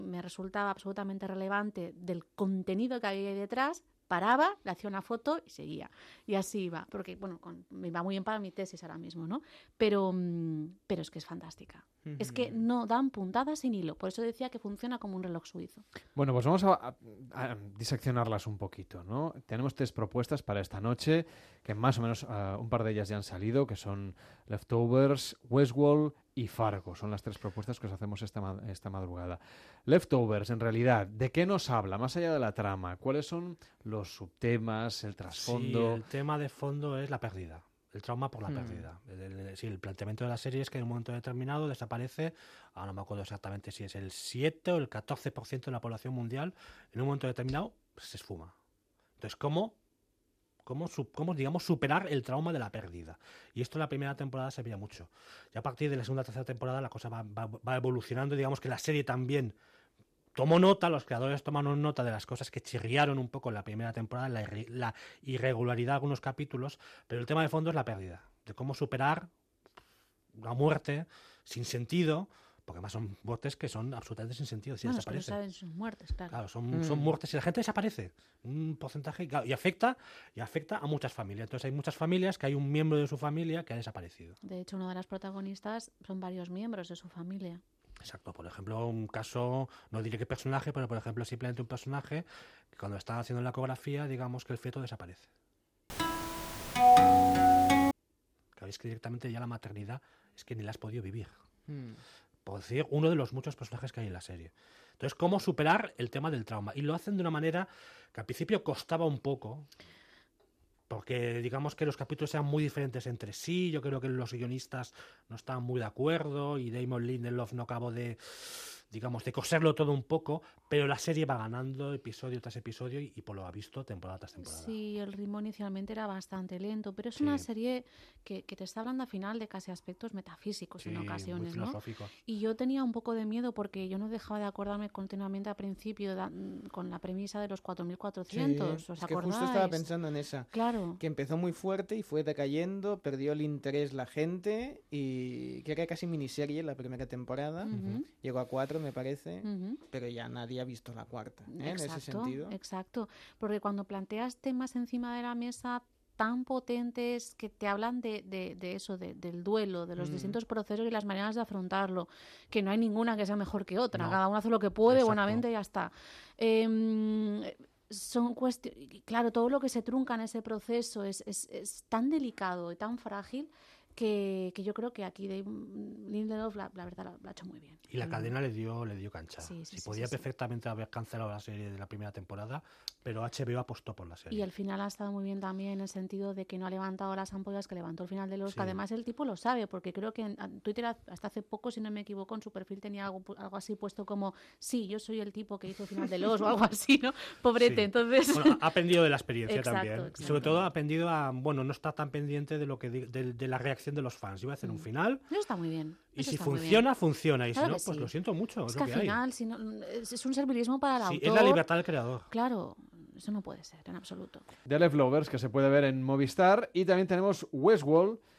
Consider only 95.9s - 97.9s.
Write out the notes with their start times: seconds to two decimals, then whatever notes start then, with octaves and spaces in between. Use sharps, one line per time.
96.00 E4
96.75 B3
96.97 F#2
97.35 F#3
97.70 C#4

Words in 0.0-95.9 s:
me resultaba absolutamente relevante del contenido que había ahí detrás, paraba, le hacía una foto y seguía. Y así iba, porque bueno, con- me va muy bien para mi tesis ahora mismo, ¿no? Pero, mm, pero es que es fantástica. Es que no dan puntadas sin hilo. Por eso decía que funciona como un reloj suizo. Bueno, pues vamos a, a- a diseccionarlas un poquito, ¿no? Tenemos tres propuestas para esta noche, que más o menos ah, un par de ellas ya han salido, que son Leftovers, Westworld y Fargo. Son las tres propuestas que os hacemos esta, ma- esta madrugada. Leftovers, en realidad, ¿de qué nos habla? Más allá de la trama, ¿cuáles son los subtemas, el Sí, trasfondo? el tema de fondo es la pérdida. El trauma por la Hmm. pérdida. El, el- sí, el planteamiento de la serie es que en un momento determinado desaparece, ahora no me acuerdo exactamente si es el 7 o el 14% de la población mundial, en un momento determinado pues, se esfuma. Entonces, ¿cómo, cómo, cómo, digamos, superar el trauma de la pérdida? Y esto en la primera temporada se veía mucho. Ya a partir de la segunda tercera temporada la cosa va, va- va evolucionando, digamos que la serie también tomó nota, los creadores tomaron nota de las cosas que chirriaron un poco en la primera temporada, la, la irregularidad de algunos capítulos, pero el tema de fondo es la pérdida, de cómo superar una muerte sin sentido Porque además son muertes que son absolutamente sin sentido. Si bueno, desaparecen. es que no saben sus muertes, claro. Claro, son, Mm. son muertes y la gente desaparece. Un porcentaje y, claro, y afecta y afecta a muchas familias. Entonces hay muchas familias que hay un miembro de su familia que ha desaparecido. De hecho, una de las protagonistas son varios miembros de su familia. Exacto. Por ejemplo, un caso, no diré qué personaje, pero por ejemplo simplemente un personaje que cuando está haciendo la ecografía, digamos que el feto desaparece.